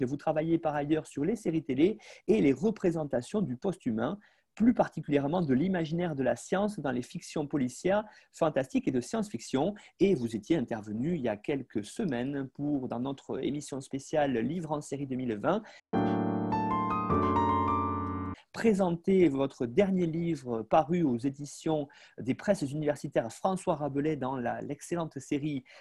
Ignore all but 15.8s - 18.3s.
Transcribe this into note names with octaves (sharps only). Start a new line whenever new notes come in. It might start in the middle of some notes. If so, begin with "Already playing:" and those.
A2 F#3 A#3 D4 G5
A5
C6
D#6
F#2 F#3 A3 D4 D6
C6
A#5
C6
D6